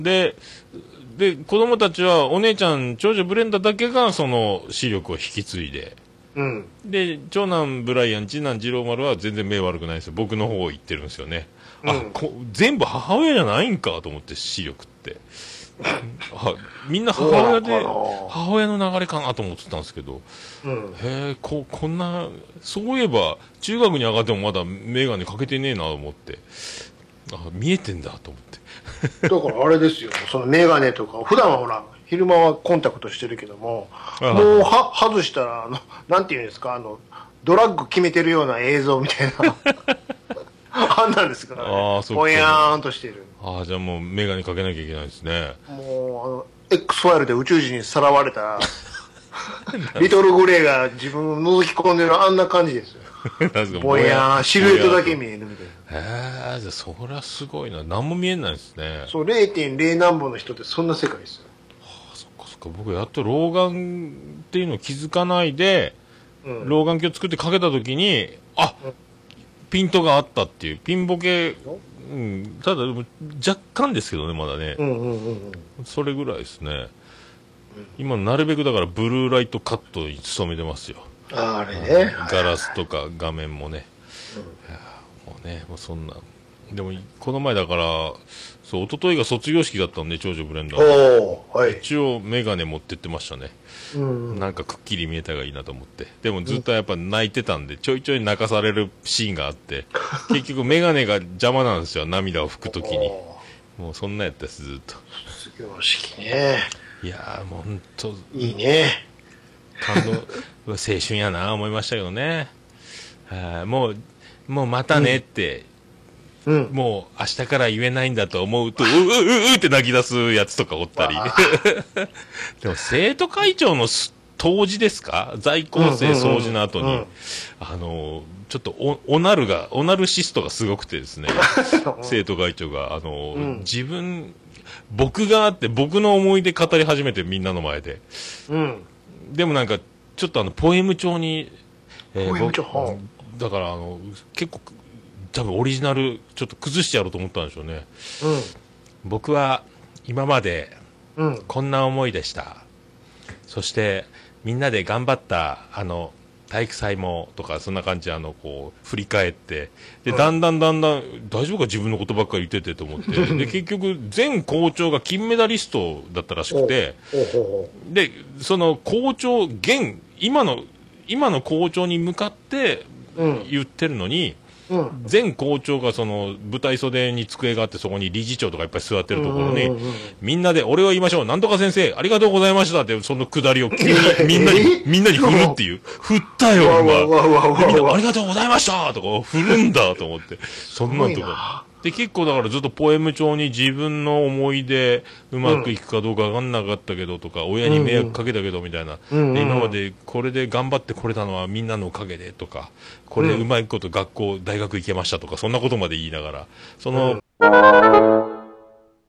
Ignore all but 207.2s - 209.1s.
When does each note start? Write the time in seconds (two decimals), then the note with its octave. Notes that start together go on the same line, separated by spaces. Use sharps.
207.42 G#2 A#4
207.53 B4
207.62 C5
207.72 B4
207.82 A2 A4
207.93 G#4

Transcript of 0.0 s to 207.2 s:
で、で、子供たちはお姉ちゃん、長女ブレンダだけがその視力を引き継いで、うん。で、長男ブライアン、次男次郎丸は全然目悪くないんですよ。僕の方を言ってるんですよね。あ、うんこ全部母親じゃないんかと思って、視力って。あみんな母親で母親の流れかなと思ってたんですけど、うん。へえ、こ、こんな、そういえば、中学に上がってもまだメガネかけてねえなと思って、あ、見えてんだと思って。だからあれですよ、そのメガネとか、普段はほら、昼間はコンタクトしてるけども、あもうは外したら、あの、なんていうんですか、あの、ドラッグ決めてるような映像みたいな、あんなんですから、ね、ぼやーんとしてる。ああ、じゃあもうメガネかけなきゃいけないですね。もう、あの、X ファイルで宇宙人にさらわれた、リトルグレーが自分を覗き込んでるあんな感じですよ。ぼやシルエットだけ見えるみたいな。へえ、じゃあそりゃすごいな。何も見えないですね。そう、0.0何本の人ってそんな世界ですよ。そっかそっか、僕やっと老眼っていうのを気づかないで、うん。老眼鏡作ってかけた時に、あ、うんピントがあったっていう、ピンボケ、うん、ただでも若干ですけどね、まだね。うんうんうんうん。それぐらいですね。今なるべくだからブルーライトカットに努めてますよ。ああれね。ガラスとか画面もね。もうね、もうそんな。でも、この前だから、そう、一昨日が卒業式だったんで、長女ブレンダー。はい。一応メガネ持ってってましたね。うん。なんかくっきり見えたがいいなと思って。でもずっとやっぱ泣いてたんで、ちょいちょい泣かされるシーンがあって、結局メガネが邪魔なんですよ、涙を拭くときに。もうそんなやったです、ずっと。卒業式ね。いやーもうほんと、いいね。感動、青春やな思いましたけどね。はいもう、もうまたねって、うん。もう明日から言えないんだと思うと、う、う、う、うって泣き出すやつとかおったり。でも生徒会長の当時ですか在校生掃除の後にうんうんうん、あの、ちょっとお、おなるが、おなるシストがすごくてですね、生徒会長が、あの、うん自分、僕があって、僕の思い出語り始めてみんなの前で。うん。でもなんか、ちょっとあの、ポエム調に、えポエム調僕はだからあの、結構、多分オリジナル、ちょっと崩してやろうと思ったんでしょうね。僕は、今まで、うん。うん。こんな思いでした。そして、みんなで頑張った、あの、体育祭もとか、そんな感じで、あの、こう、振り返って、で、だんだんだんだん、大丈夫か自分のことばっかり言っててと思って、 で、結局、前校長が金メダリストだったらしくて、で、その校長、現、今の、今の校長に向かってう。うん。言ってるのに、うん。前校長がその舞台袖に机があってそこに理事長とかいっぱい座ってるところに、みんなで俺を言いましょう、なんとか先生、ありがとうございましたって、そのくだりを急にえみんなに え、みんなに振るっていう。振ったよ、わ今。みんな、わありがとうございましたとか、振るんだと思って。そんなんとか。で、結構だからずっとポエム帳に自分の思い出、うまくいくかどうかわかんなかったけどとか、親に迷惑かけたけどみたいな。で今までこれで頑張ってこれたのはみんなのおかげでとか、これでうまいこと学校、大学行けましたとか、そんなことまで言いながら、そのうん。